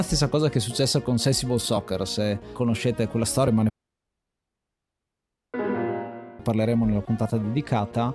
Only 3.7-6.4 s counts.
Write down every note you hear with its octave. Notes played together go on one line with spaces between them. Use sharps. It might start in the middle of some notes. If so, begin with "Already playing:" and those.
B3
G#3
G3
B3
A#2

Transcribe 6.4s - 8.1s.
parleremo nella puntata dedicata.